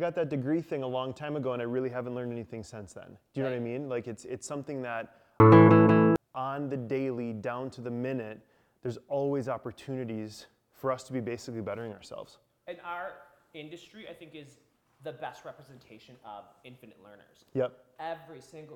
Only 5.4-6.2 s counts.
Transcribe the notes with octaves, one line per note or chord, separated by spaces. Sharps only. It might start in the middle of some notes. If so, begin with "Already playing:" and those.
Already playing: A2 D4 A4
E3
E3
E3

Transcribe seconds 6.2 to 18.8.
on the daily, down to the minute, there's always opportunities for us to be basically bettering ourselves. And our industry, I think, is the best representation of infinite learners. Yep. every single